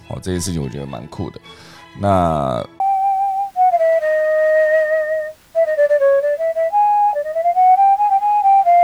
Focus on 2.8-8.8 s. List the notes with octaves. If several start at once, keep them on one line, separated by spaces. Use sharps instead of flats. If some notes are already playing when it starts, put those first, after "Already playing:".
Already playing: G5
F#5
F5
E5
D#5
E5
D#5
D5
D5
C#5
D5
E5
E5
G#5
D5
D#5
E5
F5
F#5
G5
G#5
G5
G#5
G5
F5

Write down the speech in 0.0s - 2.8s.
好，这件事情我觉得蛮酷的。那